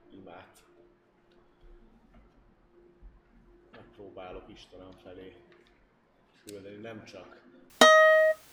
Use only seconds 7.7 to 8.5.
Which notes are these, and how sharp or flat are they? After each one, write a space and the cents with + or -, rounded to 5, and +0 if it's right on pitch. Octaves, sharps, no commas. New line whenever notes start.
D#5 +20